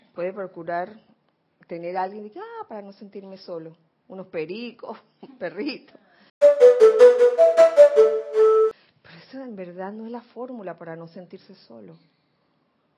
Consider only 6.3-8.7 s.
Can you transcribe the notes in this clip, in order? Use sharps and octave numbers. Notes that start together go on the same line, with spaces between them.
D5
B4
A4
B4
B4
E5
E5
D5
A4
A4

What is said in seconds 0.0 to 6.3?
puede procurar tener a alguien de que, ah, para no sentirme solo, unos pericos, un perrito.